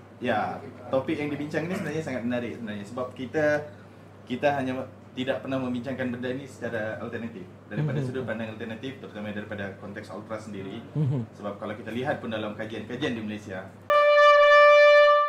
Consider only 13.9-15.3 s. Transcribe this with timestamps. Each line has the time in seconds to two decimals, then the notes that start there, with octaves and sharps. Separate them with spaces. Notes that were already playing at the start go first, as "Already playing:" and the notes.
Already playing: D5
14.38 D5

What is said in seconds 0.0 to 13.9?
ya, topik yang dibincang ni sebenarnya sangat menarik sebenarnya sebab kita kita hanya tidak pernah membincangkan benda ni secara alternatif daripada Mhm. sudut pandang alternatif terutama daripada konteks ultra sendiri Mhm. sebab kalau kita lihat pun dalam kajian-kajian di Malaysia